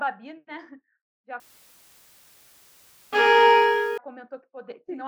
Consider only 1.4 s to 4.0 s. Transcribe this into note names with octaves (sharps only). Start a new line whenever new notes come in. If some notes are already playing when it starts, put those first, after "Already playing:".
G#4 A#4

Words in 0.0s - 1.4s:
Babi, né? já